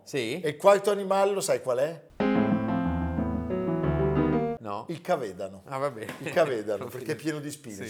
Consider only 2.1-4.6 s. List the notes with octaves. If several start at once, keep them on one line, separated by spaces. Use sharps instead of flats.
G#3 C4
A2
A2
F3 C4
E2
E2
A2 B3
A2
F#3
E3
D2
G3
D#3 B3
A#3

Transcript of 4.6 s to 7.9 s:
No. Il cavedano. Ah, va bene. Il cavedano, perché è pieno di spine, Sì.